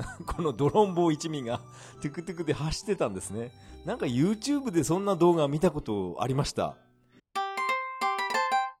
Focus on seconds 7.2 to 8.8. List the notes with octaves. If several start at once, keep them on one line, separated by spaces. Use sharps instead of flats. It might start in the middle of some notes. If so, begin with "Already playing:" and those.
G4
C6
C5
G4 C6
B5
B5
C5 A5
G5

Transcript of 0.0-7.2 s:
このドロンボー一味がトゥクトゥクで走ってたんですね。なんか YouTube でそんな動画見たことありました。